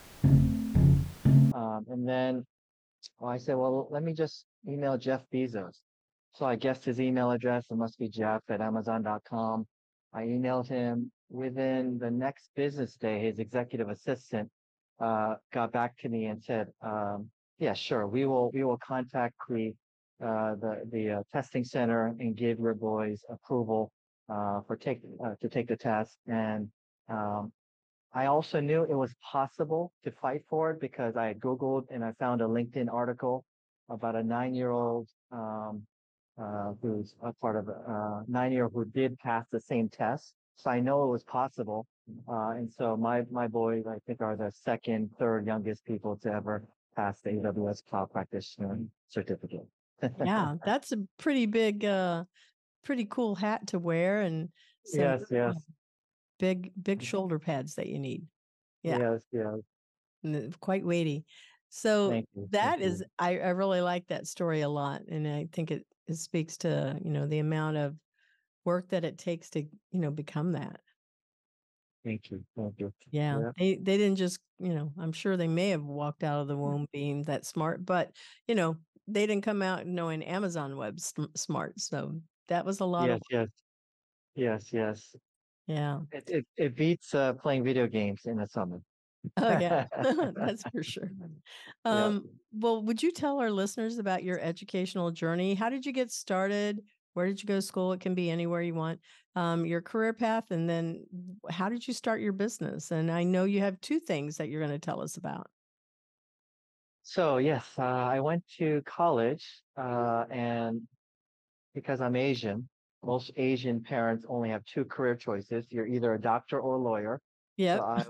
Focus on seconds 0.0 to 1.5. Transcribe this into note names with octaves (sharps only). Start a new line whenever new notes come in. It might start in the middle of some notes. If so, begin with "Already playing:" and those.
F1 F2 C#3 A3 C4
F1 F2 C#3
C#3 A3 C4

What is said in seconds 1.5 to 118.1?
Um, and then well, I said, well, let me just email Jeff Bezos. So I guessed his email address. It must be Jeff at Amazon.com. I emailed him within the next business day. His executive assistant uh, got back to me and said, um, Yeah, sure. We will we will contact the the the uh, testing center and give your boys approval uh, for take uh, to take the test. And um, I also knew it was possible to fight for it because I had Googled and I found a LinkedIn article about a nine-year-old um, uh, who's a part of a uh, nine-year-old who did pass the same test. So I know it was possible. Uh, and so my my boys, I think, are the second, third youngest people to ever pass the AWS Cloud Practitioner certificate. Yeah, that's a pretty big, uh, pretty cool hat to wear and some Yes, yes, big, big shoulder pads that you need. Yeah, yes, yes. and quite weighty. So you. Thank is, I, I really like that story a lot. And I think it, it speaks to, you know, the amount of work that it takes to, you know, become that. Thank you. Thank you. Yeah, Yeah. they they didn't just, you know, I'm sure they may have walked out of the womb being that smart, but you know, they didn't come out knowing Amazon Web smart. So that was a lot of Yes, yes, yes, yes. yeah. It it, it beats uh, playing video games in the summer. Oh yeah, that's for sure. Yeah. Um, well, would you tell our listeners about your educational journey? How did you get started? Where did you go to school? It can be anywhere you want. Um, your career path, and then how did you start your business? And I know you have two things that you're going to tell us about. So yes, uh, I went to college, uh, and because I'm Asian, most Asian parents only have two career choices. You're either a doctor or a lawyer. So I